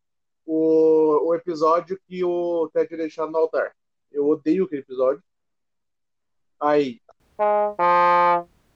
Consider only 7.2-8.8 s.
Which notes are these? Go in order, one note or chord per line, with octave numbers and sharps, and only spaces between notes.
G#3
F3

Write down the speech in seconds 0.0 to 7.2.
O, o episódio que o Ted é deixado no altar. Eu odeio aquele episódio. Aí,